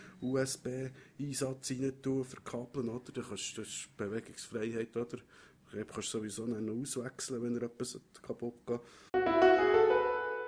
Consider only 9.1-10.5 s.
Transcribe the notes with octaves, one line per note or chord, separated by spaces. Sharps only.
F#4
E4
F#4
G#4
A4
B4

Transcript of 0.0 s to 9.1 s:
USB-Einsatz rein tun, verkabeln, oder? Dann kannst du, das ist Bewegungsfreiheit, oder? Du kannst sowieso noch auswechseln, wenn er etwas kaputt geht.